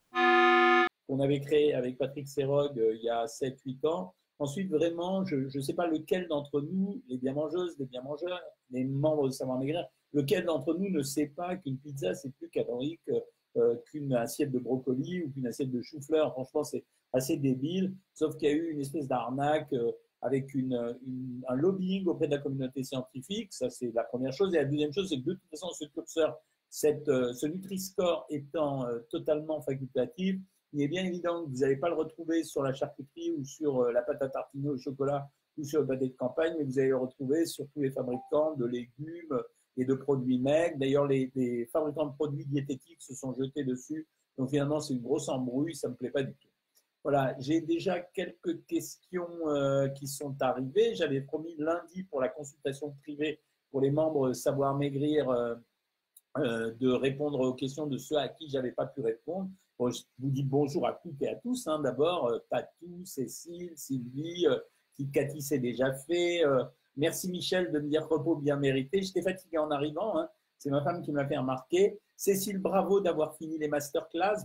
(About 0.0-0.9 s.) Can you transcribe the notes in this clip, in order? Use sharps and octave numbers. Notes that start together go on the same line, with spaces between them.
B3 F4 D#6